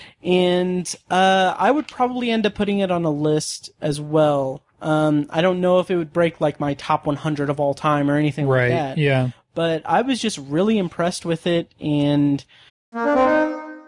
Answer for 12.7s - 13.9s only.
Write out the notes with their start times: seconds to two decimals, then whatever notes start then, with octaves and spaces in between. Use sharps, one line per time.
12.95 A#3
13.05 D4
13.15 C4
13.25 D#4